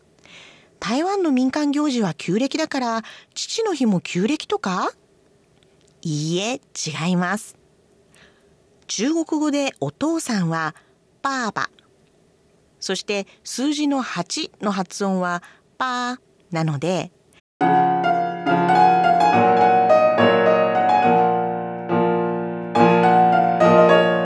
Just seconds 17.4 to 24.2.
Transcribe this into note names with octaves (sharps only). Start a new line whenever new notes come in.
C#3 F3 F#5
F5
C#3 F3 F5
F#5
G#5
F5
G#5
A#2 F#3 F#5
G#5
F#5
D#5
A#2 F#3 C#5
D#5
F#5
G#5
A#2 F3 F#5
A#2 F3
A#2 F3 G#5
F#5
F5
A#2 F3 D#5
D#5
C#5